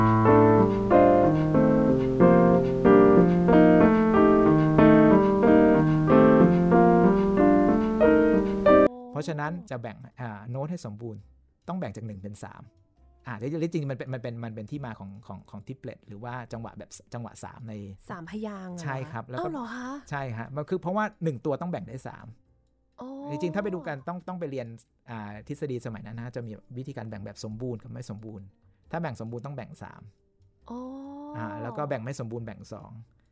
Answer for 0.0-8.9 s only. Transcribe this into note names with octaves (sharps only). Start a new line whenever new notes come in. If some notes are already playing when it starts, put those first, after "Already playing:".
Already playing: A2
A3 D4 A4
G3
D4 F4 C5 D#5
D#3
A3 C4
C3
F3 A#3 F4 C5
C3
G3 A#3 D4 G4
F3
A#3 D#4
A3
D#4 G4
D#3
A3 D#4
G3
A#3 D#4
D#3
A3 C4 G4
F3
A#3 F4
G3
D4 F4
A3
D#4 A#4 D#5
G3
C4 D#4 G4 D5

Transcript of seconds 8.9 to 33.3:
เพราะฉะนั้นจะแบ่งอ่าโน้ตให้สมบูรณ์ ต้องแบ่งจาก 1 เป็น 3อ่าที่จริงๆมันเป็นมันเป็นมันเป็นที่มาของของของทิปเลตหรือว่าจังหวะแบบจังหวะ 3 ใน สามพยางค์เหอใช่ครับแล้วก็เอ้าเหรอคะใช่ฮะมันคือเพราะว่า 1 ตัวต้องแบ่งได้ 3อ๋อจริงๆ ถ้าไปดูกันต้องต้องไปเรียน อ่าทฤษฎีสมัยนั้นนะจะมีวิธีการแบ่งแบบสมบูรณ์กับไม่สมบูรณ์ถ้าแบ่งสมบูรณ์ต้องแบ่ง 3อ๋อ ออ่าแล้วก็แบ่งไม่สมบูรณ์แบ่ง